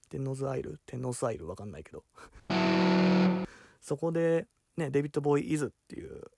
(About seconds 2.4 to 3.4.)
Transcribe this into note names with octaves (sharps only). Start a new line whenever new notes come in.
F#3 E4